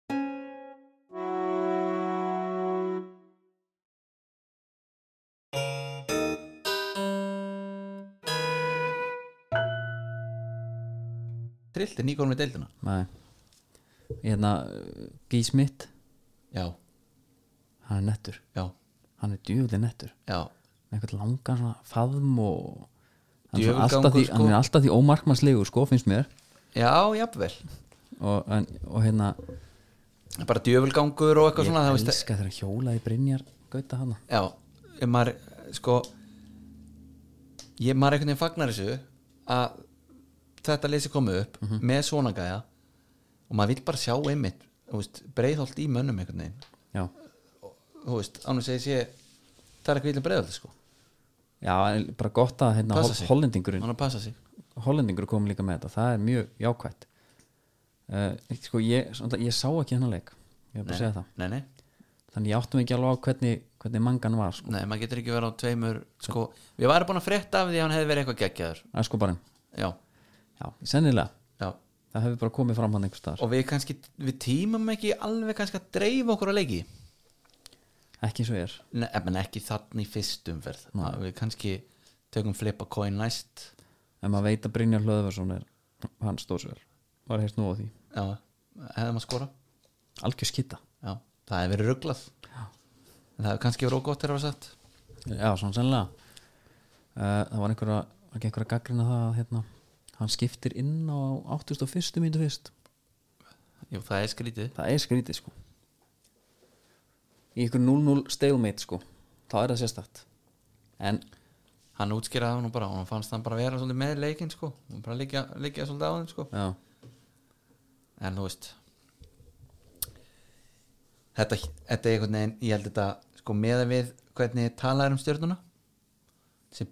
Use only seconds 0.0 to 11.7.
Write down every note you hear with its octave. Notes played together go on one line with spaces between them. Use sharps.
C#4 C5 G#5
F#3 E4 F#4
C#3 A#4
D#2 A4 D#5 D#6
D#4 G4 B4
G3
D#3 B4 G#5 B5
A#2 E5 F#6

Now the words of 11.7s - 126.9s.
trilltir nýkonum við deildina. Nei. Hérna, Guy Smith. Já, hann er nettur, já, hann er djúvöldi nettur. Já. Með eitthvað langan svona faðm og hann, er svona Djöfulgangur, alltaf því, sko. hann er alltaf því ómarkmannslegur sko, finnst mér já, jafnvel. Og, en, og hérna bara djöfulgangur og eitthvað ég svona veist, elska þegar hjólaði Brynjar gauta hana já, ef maður sko ég maður einhvern veginn fagnar þessu að þetta leysi komið upp Mhm. með svona gæja og maður vill bara sjá einmitt breiðholt í mönnum einhvern veginn. Já, þú veist, ánum segi sé það er ekki vilja breiðholt sko. Já bara gott að hérna, hollendingurinn hann að passa sig hollendingur kom líka með þetta það er mjög jákvætt. Uh, sko, ég, svona, ég sá ekki hennar leik ég er bara að segja það. nei, nei, þannig ég áttum ekki alveg á hvernig, hvernig mangan var sko. nei, maður getur ekki verið á tveimur sko, við varum búin að frétta af því að hann hefði verið eitthvað geggjaður. Að sko bara, já, já, sennilega. Já. Það hefur bara komið fram hann einhvers staðar. Og við kannski, við tímum ekki alveg kannski að dreifa okkur að leiki. Ekki eins og ég er Nei, en ekki þannig í fyrst umferð. Að við kannski tökum flip a coin næst en maður veit að Brynjar Hlöðvarsson er hann stóðsver, var heilt nú á því. Já, hefðum að skora algjör skitta já, það hefur verið rugglað en það hefur kannski verið ógótt þegar það var sagt já, svona sennilega. Uh, það var einhverja, ekki einhverja gaggrina það að hérna, hann skiptir inn á 81. mínútu fyrst. Jú, það er skrítið. Það er skrítið sko. Í ykkur 0-0 stalemate sko. Þá er það sérstætt en hann útskýraði það nú bara og hann fannst hann bara vera svolítið með leikinn sko. Og bara líka, líka svolítið á þeim sko. Já, en þú veist þetta, þetta er einhvern veginn ég held þetta sko með við hvernig talaður um stjörnuna sem